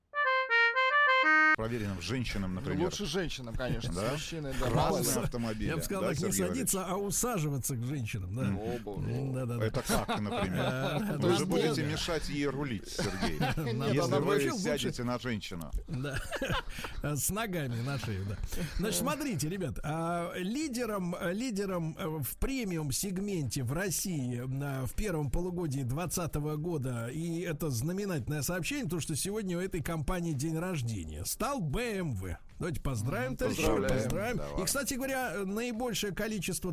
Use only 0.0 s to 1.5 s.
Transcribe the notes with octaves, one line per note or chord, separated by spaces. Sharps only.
D5
C5
A#4
C5
D5
C5
D#4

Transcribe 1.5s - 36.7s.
проверенным женщинам, Ну, например. Лучше женщинам, конечно. Да? С мужчиной, да. Красные автомобили. Я бы сказал, да, так не садиться, а усаживаться к женщинам, да. О, боже. Да, да, да. Это как, например? то Вы же будете мешать ей рулить, Сергей. Если вы сядете на женщину. Да. С ногами на шее, да. Значит, смотрите, ребят, а, лидером, лидером э, в премиум сегменте в России в первом полугодии 2020 года, и это знаменательное сообщение, потому что сегодня у этой компании день рождения, стал BMW. Давайте поздравим, товарищи, поздравляем. поздравим. Давай. И, кстати говоря, наибольшее количество